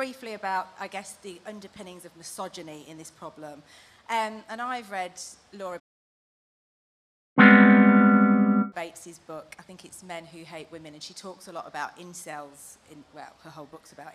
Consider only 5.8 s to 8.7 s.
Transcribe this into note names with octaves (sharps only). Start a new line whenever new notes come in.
G3 G#3 B3 C4